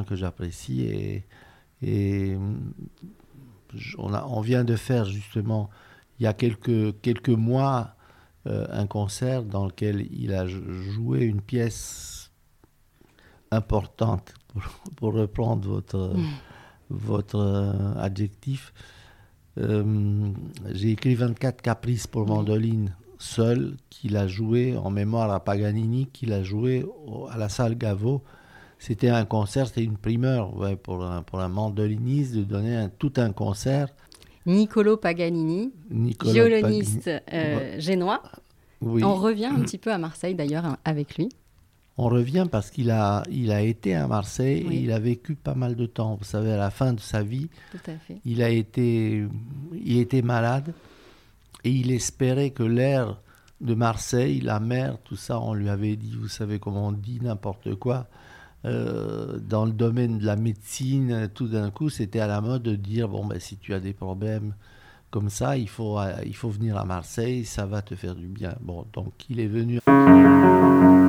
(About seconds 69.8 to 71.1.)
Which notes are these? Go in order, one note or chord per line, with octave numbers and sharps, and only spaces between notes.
C#3
F#2
C#3
F#3
C#3
F#2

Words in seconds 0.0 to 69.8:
que j'apprécie et et on, a, on, vient de faire justement, il y a quelques, quelques mois, euh, un concert dans lequel il a joué une pièce importante, pour, reprendre votre, mm. votre euh, adjectif. Euh, j'ai écrit 24 caprices pour mandoline seul, qu'il a joué en mémoire à Paganini, qu'il a joué à la salle Gaveau c'était un concert, c'était une primeur pour, un, pour un mandoliniste de donner un, tout un concert. Niccolo Paganini, violoniste euh, génois. On revient un petit peu à Marseille d'ailleurs hein, avec lui. On revient parce qu'il a, il a été à Marseille et il a vécu pas mal de temps. Vous savez, à la fin de sa vie, il a été, il était malade et il espérait que l'air de Marseille, la mer, tout ça, on lui avait dit, vous savez comment on dit n'importe quoi, euh, dans le domaine de la médecine, tout d'un coup, c'était à la mode de dire bon, ben, si tu as des problèmes comme ça, il faut, euh, il faut venir à Marseille, ça va te faire du bien. Bon, donc il est venu